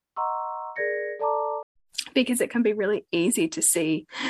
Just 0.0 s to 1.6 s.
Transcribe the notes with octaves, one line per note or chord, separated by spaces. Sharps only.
D#5 F#5 A#5 C6 C#6 E6
G#4 A#4 D5 G#6 A#6 C#7
A4 D5 A5 A#5 D6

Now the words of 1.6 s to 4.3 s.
Because it can be really easy to see